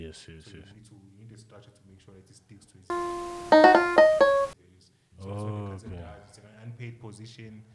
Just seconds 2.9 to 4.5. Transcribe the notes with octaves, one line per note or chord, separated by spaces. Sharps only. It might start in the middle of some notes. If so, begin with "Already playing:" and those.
Already playing: F4
D#4
F#4
F4
D#5
C#5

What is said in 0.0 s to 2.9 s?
Yes, yes, So yes. you need to you need a structure to make sure that it sticks to its